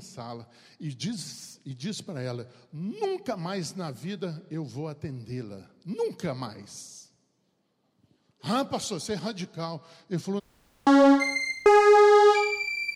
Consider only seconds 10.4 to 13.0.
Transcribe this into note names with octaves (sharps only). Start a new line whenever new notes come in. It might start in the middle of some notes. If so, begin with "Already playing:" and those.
C#4
C7
G#4
D7